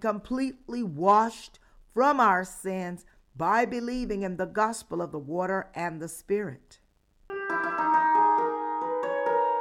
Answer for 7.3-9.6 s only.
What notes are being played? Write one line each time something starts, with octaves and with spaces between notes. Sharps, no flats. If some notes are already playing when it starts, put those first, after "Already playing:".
Already playing: G4
E4
E4
D#4
D#4
G#4
A#4
B4
C#5
A#4